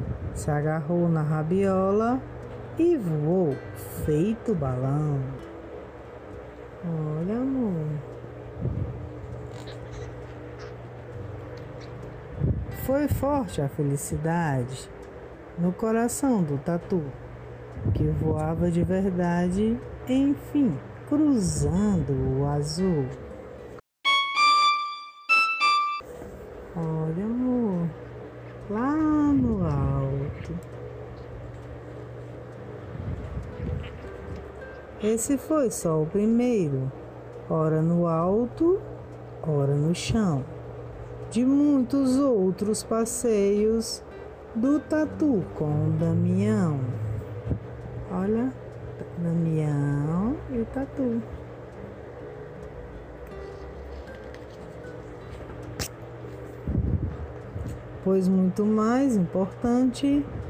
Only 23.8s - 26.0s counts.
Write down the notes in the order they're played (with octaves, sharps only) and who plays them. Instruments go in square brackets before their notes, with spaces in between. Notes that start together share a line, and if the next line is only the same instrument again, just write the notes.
[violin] C#6
D6
E6
D6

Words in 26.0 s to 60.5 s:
Olha, amor, lá no alto. Esse foi só o primeiro, ora no alto, ora no chão. De muitos outros passeios do Tatu com Damião. Olha, Damião e o Tatu. Pois muito mais importante